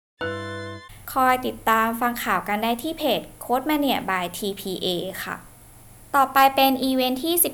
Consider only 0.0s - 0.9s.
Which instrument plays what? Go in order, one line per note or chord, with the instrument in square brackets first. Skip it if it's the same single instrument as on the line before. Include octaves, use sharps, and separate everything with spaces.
[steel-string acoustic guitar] G2 E4 [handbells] B4 [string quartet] C6 A6 [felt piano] F#6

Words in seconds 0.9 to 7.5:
คอยติดตามฟังข่าวกันได้ที่เพจ Code Mania by TPA ค่ะต่อไปเป็นอีเวนท์ที่